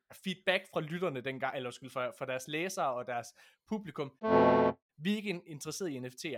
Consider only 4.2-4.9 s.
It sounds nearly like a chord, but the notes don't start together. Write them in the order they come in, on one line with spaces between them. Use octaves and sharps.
A3 F2 B2